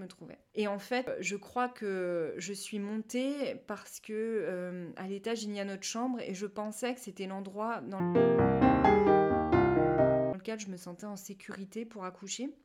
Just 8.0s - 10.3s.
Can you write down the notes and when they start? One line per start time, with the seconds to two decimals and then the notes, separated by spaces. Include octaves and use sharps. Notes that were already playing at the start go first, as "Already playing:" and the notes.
Already playing: F3
8.15 C3 A#3
8.38 C2
8.61 D#2 C4
8.84 G3 G#4
9.07 D#3 G4
9.30 D#2
9.52 C2 F4
9.76 D#3
9.98 C3 D#4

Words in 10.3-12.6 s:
lequel je me sentais en sécurité pour accoucher.